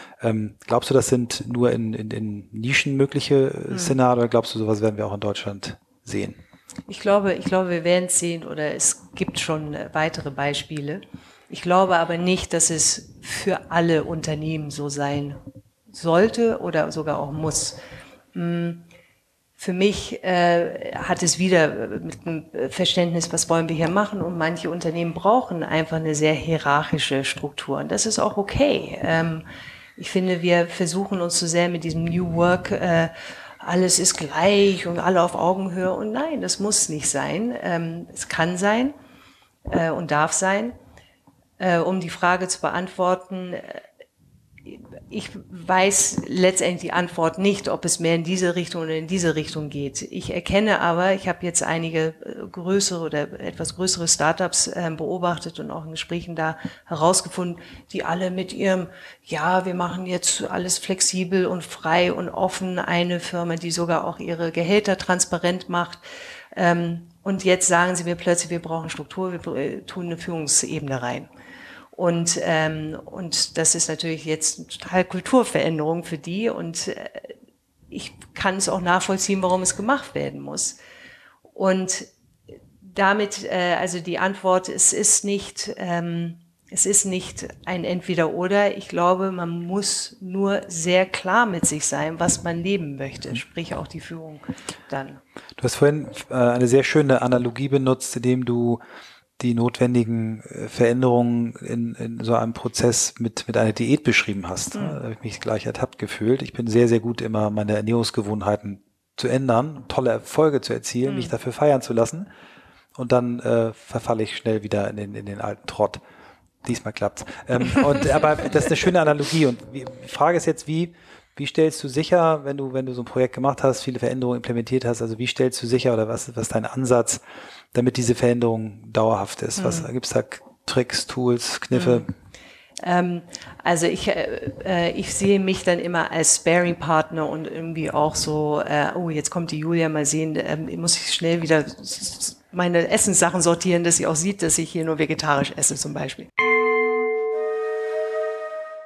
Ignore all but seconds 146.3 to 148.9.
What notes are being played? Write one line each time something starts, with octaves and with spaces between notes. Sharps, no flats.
B3 A4 F#5 C6
D#5